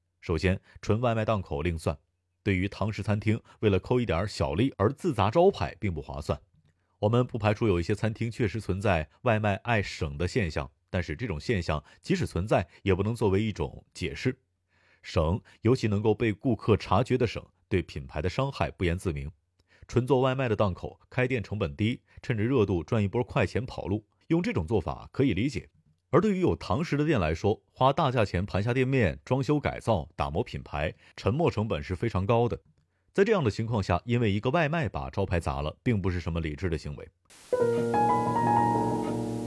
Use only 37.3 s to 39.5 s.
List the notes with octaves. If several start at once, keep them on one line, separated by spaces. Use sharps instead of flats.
B4
A#2 A#4
A#2
B1 G#5
B1 B5
A#2 B5
A#5
A#2 G#5
B1 A#5
B1
A#2
A#2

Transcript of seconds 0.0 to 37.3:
首先，纯外卖档口另算，对于堂食餐厅为了抠一点小利而自砸招牌，并不划算。我们不排除有一些餐厅确实存在外卖爱省的现象，但是这种现象即使存在，也不能作为一种解释。省，尤其能够被顾客察觉的省，对品牌的伤害不言自明。纯做外卖的档口开店成本低，趁着热度赚一波快钱跑路，用这种做法可以理解。而对于有堂食的店来说，花大价钱盘下店面、装修改造、打磨品牌，沉没成本是非常高的。在这样的情况下，因为一个外卖把招牌砸了，并不是什么理智的行为，